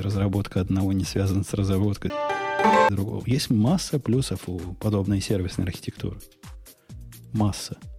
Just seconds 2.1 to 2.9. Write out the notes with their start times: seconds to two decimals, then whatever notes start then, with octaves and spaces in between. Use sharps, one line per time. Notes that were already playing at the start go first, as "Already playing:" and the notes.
Already playing: D4 D5
2.29 G4
2.59 G4
2.64 A3 A4
2.73 C5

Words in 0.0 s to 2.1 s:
разработка одного не связана с разработкой